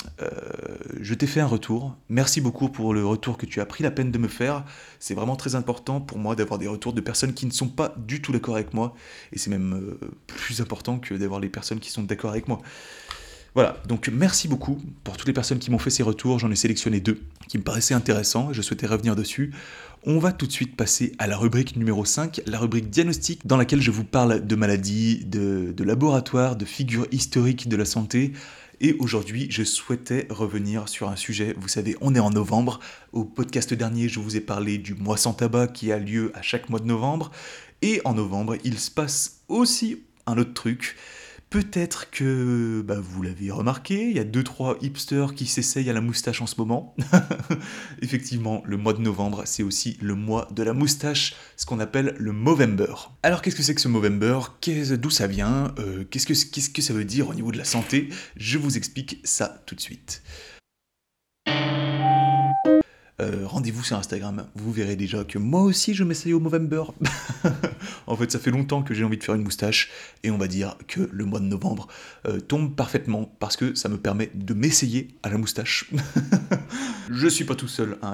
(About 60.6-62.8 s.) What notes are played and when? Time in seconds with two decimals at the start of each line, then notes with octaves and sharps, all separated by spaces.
61.47 C#3 D4 D#4
62.01 G5
62.65 D#4 C5